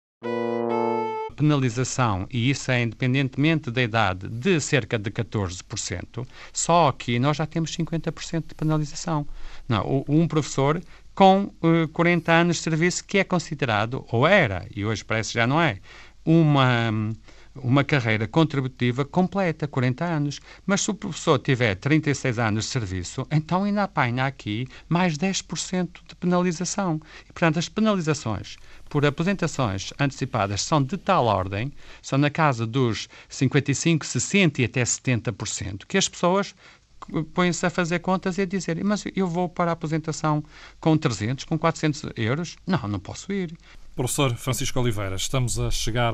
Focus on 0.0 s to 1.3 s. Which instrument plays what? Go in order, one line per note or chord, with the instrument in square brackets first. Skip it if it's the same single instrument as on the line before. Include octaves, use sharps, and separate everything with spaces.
[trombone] A#2 [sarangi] B4
[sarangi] A4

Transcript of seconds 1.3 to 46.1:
penalização, e isso é independentemente da idade, de cerca de 14%. Só que nós já temos 50% de penalização. Não, um professor com uh, eh, 40 anos de serviço que é considerado, ou era, e hoje parece que já não é, uma uma carreira contributiva completa, 40 anos. Mas se o professor tiver 36 anos de serviço, então ainda apanha aqui mais 10% de penalização. E, portanto, as penalizações por aposentações antecipadas são de tal ordem, são na casa dos 55, 60 e até 70%, que as pessoas põem-se a fazer contas e a dizer mas eu vou para a aposentação com 300, com 400 euros? Não, não posso ir. Professor Francisco Oliveira, estamos a chegar